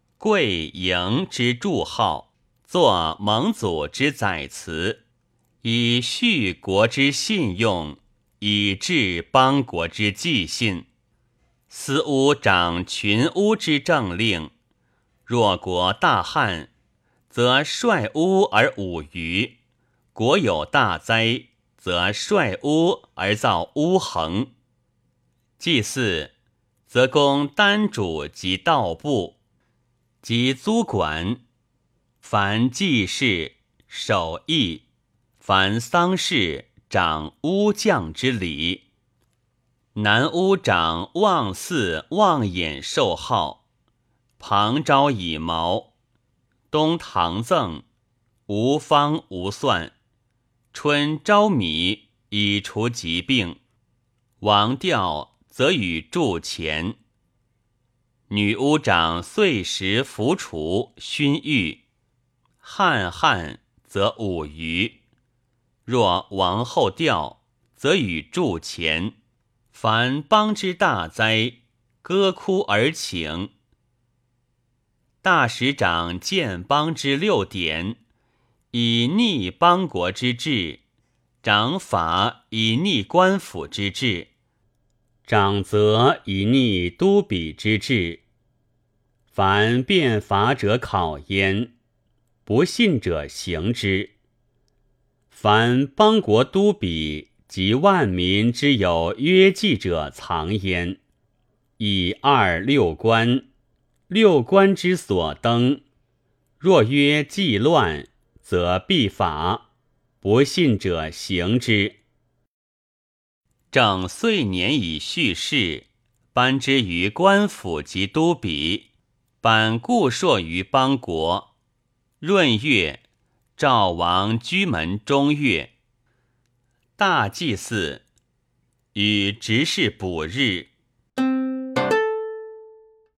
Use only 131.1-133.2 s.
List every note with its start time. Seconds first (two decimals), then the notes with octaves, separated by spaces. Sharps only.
131.18 C4
131.76 C2 D4 C5 F#5
131.91 A4